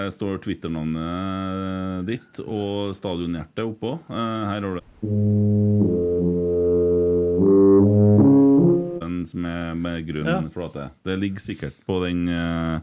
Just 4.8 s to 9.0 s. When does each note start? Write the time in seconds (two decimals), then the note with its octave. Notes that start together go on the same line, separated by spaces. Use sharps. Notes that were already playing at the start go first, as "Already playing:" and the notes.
5.03 G#2
5.81 F2
6.21 F2
7.39 G2
7.79 G#2
8.19 C#3
8.59 F3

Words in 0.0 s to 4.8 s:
står Twitter-navnet ditt og stadionhjertet oppå. Her har du